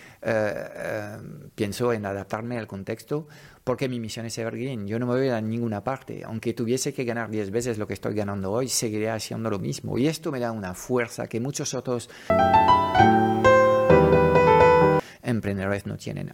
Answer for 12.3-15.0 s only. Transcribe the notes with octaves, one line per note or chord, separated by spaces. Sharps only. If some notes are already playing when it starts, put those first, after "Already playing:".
Already playing: F#2 F#3 A3 E5
G5
A5
B5
F#5
A2 F#3 A3 G5
C5
E2 D#3 G3 B4
B4
B4
A4
B4
D#3 G3